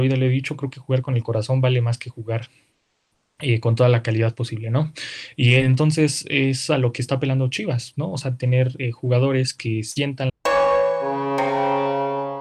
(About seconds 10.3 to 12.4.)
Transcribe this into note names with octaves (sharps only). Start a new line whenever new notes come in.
E3 C#5
C#3
C3